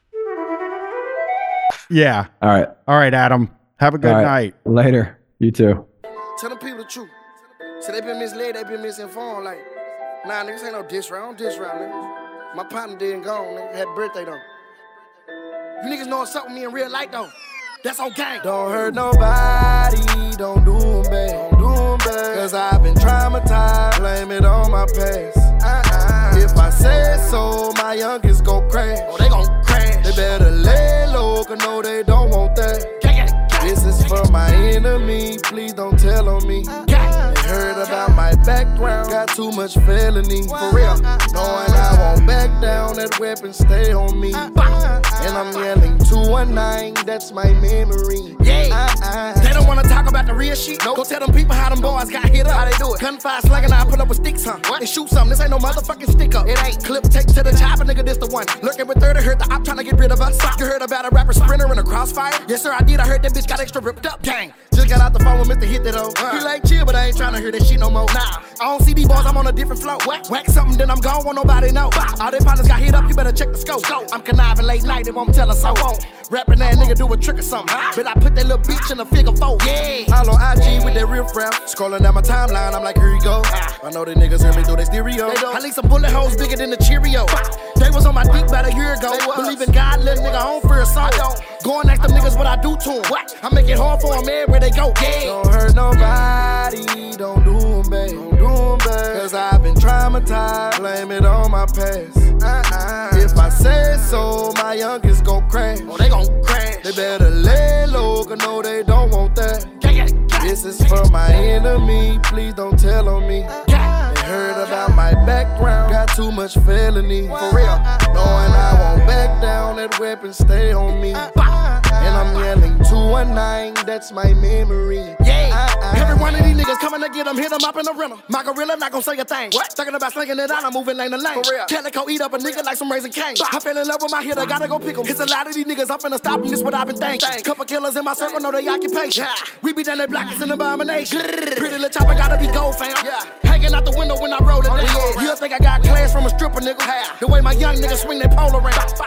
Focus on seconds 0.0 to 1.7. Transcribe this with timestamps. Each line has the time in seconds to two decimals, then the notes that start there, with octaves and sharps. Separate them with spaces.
0.13 A4
0.24 G4
0.30 F#4
0.35 E4
0.46 E4
0.58 F#4
0.70 G4
0.80 G4
0.91 B4
1.03 C5
1.15 E5
1.26 F#5
1.37 G5
1.48 F#5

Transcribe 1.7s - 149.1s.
yeah. All right, All right, Adam. Have a good All right. night. later. You too. Tell them people the truth. So they been misled, they been misinformed. Like, nah, niggas ain't no diss round, diss round, niggas. My partner dead and gone, nigga. Had birthday though. You niggas know what's up with me in real life though. That's on gang. Don't hurt nobody, don't do 'em bad. Don't do 'em bad. Cause I've been traumatized, blame it on my past. Uh-uh. If I say so, my youngest gon' crash. Oh, they gon' crash. They better lay low, cause no, they don't want that. This is for my enemy, please don't tell on me. They heard about my background, got too much felony. For real, knowing I won't back down, that weapon stay on me. Uh-uh. And I'm yelling 219, that's my memory. Yeah, uh-uh. they don't wanna talk about the real shit. Go tell them people how them boys got hit up. How they do it? Gunfire slugging, I pull up with sticks, huh? What? And shoot something, this ain't no motherfucking stick up. It ain't clip take to the chopper, nigga, this the one. Lurking with 30, heard the op trying to get rid of us. You heard about a rapper sprinter in a crossfire? Yes, sir, I did. I heard that bitch got extra ripped up. Gang, just got out the phone with Mr. Hit that though. He uh. like chill, but I ain't trying to hear that shit no more. Nah, I don't see these boys, I'm on a different flow. Whack, whack something, then I'm gone, won't nobody know. All their partners got hit up, you better check the scope. I'm conniving late night, they won't tell us I won't. Rapping that nigga do a trick or something. But I put that little bitch in a figure four. Yeah. All on IG with that real rap. Scrolling down my timeline, I'm like, here you go. I know the niggas hear me through their stereo. I leave some bullet holes bigger than the Cheerio. They was on my dick about a year ago. Believe in God, little nigga, I don't fear a soul. Going ask them niggas what I do to them. I make it hard for them everywhere they go. Yeah. Don't hurt nobody, don't do do 'em bad. Don't do 'em bad. Cause I've been traumatized, blame it on my past. Uh-uh. If I say so, my youngest gon' crash. Oh, they gon' crash. They better lay low, cause no, they don't want that. This is for my enemy, please don't tell on me. Uh-uh. Heard about my background, got too much felony. For real, knowing I won't back down, that weapon stay on me. And I'm yelling 219, that's my memory. Yeah. Every one of these niggas coming to get them, hit them up in the rental. My gorilla not gonna say a thing. What? Talking about slinging it out, I'm moving lane to lane. For real. Calico eat up a nigga like some raisin cane. I fell in love with my hitter, gotta go pick 'em. It's a lot of these niggas, I'm finna stop 'em, this what I've been thinking. Couple killers in my circle, know they occupation. We be down there black, it's an abomination. Pretty little chopper, gotta be gold, fam. Yeah. Hanging out the window when I roll it down. You think I got class from a stripper, nigga? The way my young niggas swing their pole around.